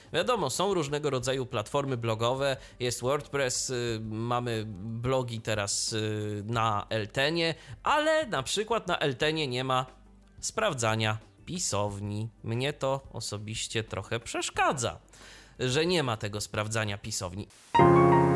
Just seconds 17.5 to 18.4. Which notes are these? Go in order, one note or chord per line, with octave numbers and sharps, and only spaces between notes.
A#5
F2 C#3 F3 C6
C#6
A#5